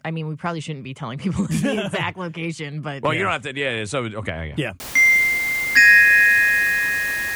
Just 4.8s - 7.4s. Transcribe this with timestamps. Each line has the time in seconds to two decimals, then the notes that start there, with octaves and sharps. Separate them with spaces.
4.95 C7
5.75 G#6 A#6 D#7